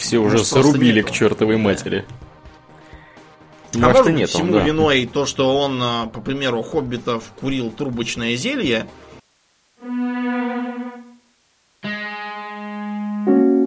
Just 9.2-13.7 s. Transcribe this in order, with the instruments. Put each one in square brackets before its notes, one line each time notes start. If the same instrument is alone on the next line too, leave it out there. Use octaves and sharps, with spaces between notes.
[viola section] B3
[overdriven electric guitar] G#3
[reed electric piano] A#3 C#4 F#4